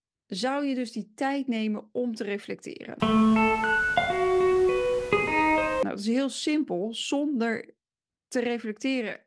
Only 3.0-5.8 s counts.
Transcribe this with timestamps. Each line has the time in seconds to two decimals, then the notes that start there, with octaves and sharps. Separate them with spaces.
3.02 A3
3.36 A4
3.64 F#6
3.97 F5
4.10 F#4
4.40 F#4
4.69 B4
5.13 G#4
5.27 D#4
5.58 C5